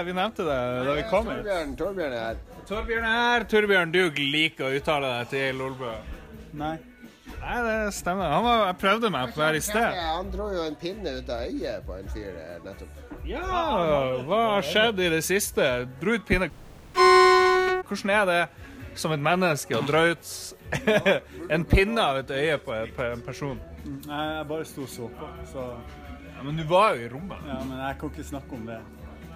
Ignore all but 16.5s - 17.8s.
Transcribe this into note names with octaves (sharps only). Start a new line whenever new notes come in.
F#4 C6